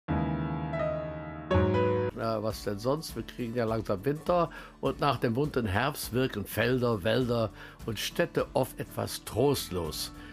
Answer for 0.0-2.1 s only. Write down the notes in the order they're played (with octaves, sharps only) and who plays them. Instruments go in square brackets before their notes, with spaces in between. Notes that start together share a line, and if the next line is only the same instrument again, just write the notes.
[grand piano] D#2 C#3 E3 G#3
E5
D#5
F#3 C#5
G#2
B4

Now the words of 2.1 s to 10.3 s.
Na, was denn sonst? Wir kriegen ja langsam Winter und nach dem bunten Herbst wirken Felder, Wälder und Städte oft etwas trostlos.